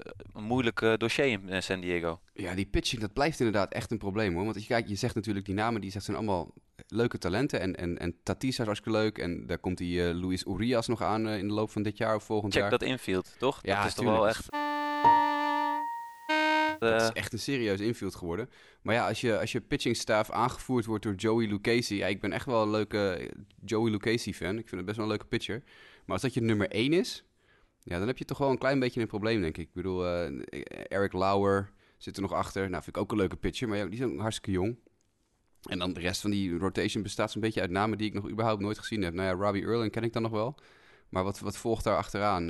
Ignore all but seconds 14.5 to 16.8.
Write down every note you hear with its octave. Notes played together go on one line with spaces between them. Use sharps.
D4
A#5
D#4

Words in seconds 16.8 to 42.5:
Uh... Dat is echt een serieus infield geworden. Maar ja, als je, als je pitching staff aangevoerd wordt door Joey Lucchesi... Ja, ik ben echt wel een leuke Joey Lucchesi fan. Ik vind het best wel een leuke pitcher. Maar als dat je nummer 1 is... Ja, dan heb je toch wel een klein beetje een probleem, denk ik. Ik bedoel, Eric Lauer zit er nog achter. Nou, vind ik ook een leuke pitcher, maar ja, die is ook hartstikke jong. En dan de rest van die rotation bestaat zo'n beetje uit namen die ik nog überhaupt nooit gezien heb. Nou ja, Robbie Erling ken ik dan nog wel. Maar wat, wat volgt daar achteraan?